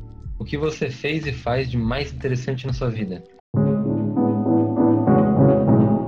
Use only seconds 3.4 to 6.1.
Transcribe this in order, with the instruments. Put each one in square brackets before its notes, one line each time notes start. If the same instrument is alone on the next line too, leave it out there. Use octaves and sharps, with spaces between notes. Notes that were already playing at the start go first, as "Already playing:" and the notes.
[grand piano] D2 D3 G#3 C#4 G#4
A2 G#3 B3 D4
A2 G#3 B3 D4
A2 E3 B3 D4
A2 E3 B3 D4
E2 C#3 G#3 C#4 F#4
E2 C#3 G#3 C#4 F#4
B1 A2 G#3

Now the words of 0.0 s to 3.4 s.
O que você fez e faz de mais interessante na sua vida?